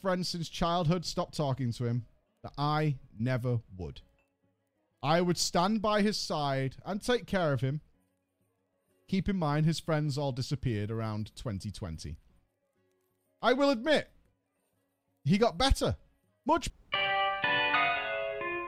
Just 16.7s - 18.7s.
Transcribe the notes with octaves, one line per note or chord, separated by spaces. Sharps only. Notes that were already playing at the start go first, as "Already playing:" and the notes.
G4 D5
D4 F#4 A4 B4 A5
F5 F#5 D#6 F#6
G#4 C#5 E5
F4